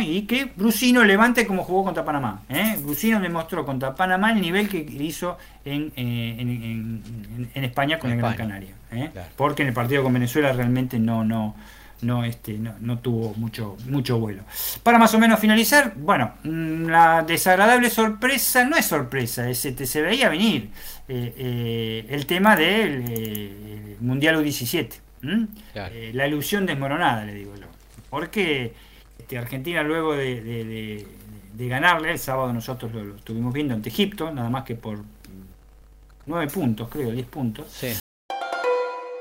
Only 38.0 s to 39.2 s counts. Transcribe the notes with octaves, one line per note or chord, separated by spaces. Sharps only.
G5
F5
F5
B4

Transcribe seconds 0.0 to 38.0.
Y que Brusino levante como jugó contra Panamá. ¿eh? Brusino demostró contra Panamá el nivel que hizo en, eh, en, España con el Gran Canaria. ¿eh? Porque en el partido con Venezuela realmente no, no, no, este, no, tuvo mucho, mucho vuelo. Para más o menos finalizar, bueno, mm, la desagradable sorpresa no es sorpresa, se, se veía venir eh, eh, el tema del eh, Mundial U17. la ilusión desmoronada, le digo yo. Porque este, Argentina luego de, ganarle, el sábado nosotros lo, estuvimos viendo ante Egipto, nada más que por 9 puntos, creo, 10 puntos,